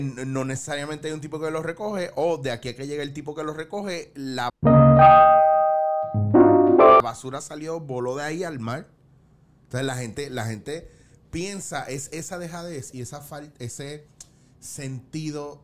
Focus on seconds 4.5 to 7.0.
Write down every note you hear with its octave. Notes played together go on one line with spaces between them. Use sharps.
D2 C#3 A#3 D#5
D#5 G5 D#6
G#2
C4 D4 D#4 F4 F#4
G4 A4 C5 D5 E5 D6